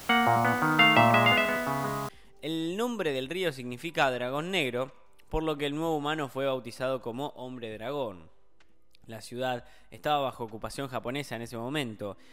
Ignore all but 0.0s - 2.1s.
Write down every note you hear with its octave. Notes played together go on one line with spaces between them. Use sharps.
A#3 F#5
A#2
B3
D#3
A3 F5
A#2 E5
G#3 E5
F5
B3
E5
B3
C#3
G#3